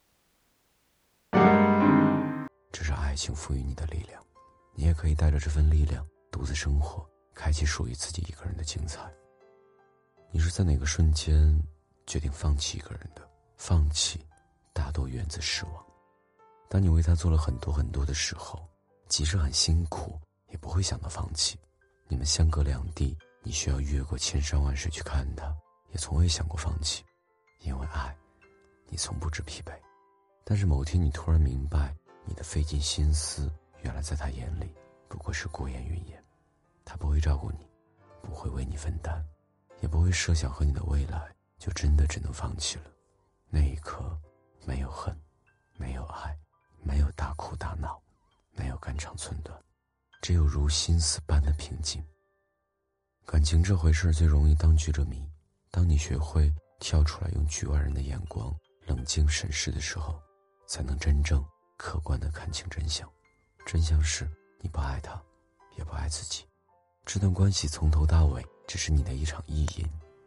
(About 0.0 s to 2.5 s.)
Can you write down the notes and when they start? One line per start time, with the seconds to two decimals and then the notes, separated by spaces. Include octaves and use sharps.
1.33 G2 G3 G#3 A#3 D5 F#5
1.80 D3 D#3 C4